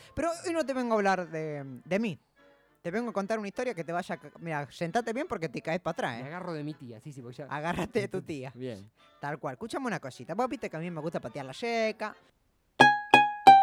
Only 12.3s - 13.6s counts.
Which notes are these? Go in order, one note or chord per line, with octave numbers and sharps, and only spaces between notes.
G#5
G#5
G5